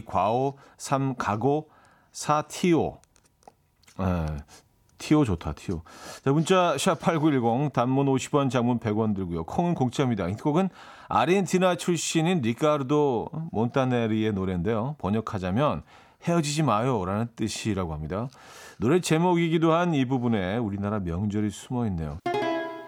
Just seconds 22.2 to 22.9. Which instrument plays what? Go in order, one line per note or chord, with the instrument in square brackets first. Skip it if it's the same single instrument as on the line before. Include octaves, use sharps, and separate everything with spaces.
[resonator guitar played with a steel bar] F4
G#4
E4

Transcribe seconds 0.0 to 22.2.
과오 3. 가고 4. 티오 에, 티오 좋다, 티오. 자, 문자 샵8910 단문 50원, 장문 100원 들고요. 콩은 공짜입니다. 이 곡은 아르헨티나 출신인 리카르도 몬타네리의 노래인데요. 번역하자면 헤어지지 마요라는 뜻이라고 합니다. 노래 제목이기도 한 이 부분에 우리나라 명절이 숨어 있네요.